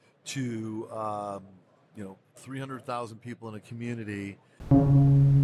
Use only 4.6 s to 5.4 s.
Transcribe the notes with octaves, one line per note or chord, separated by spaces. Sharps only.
C#3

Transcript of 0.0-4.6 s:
to um, you know 300,000 people in a community,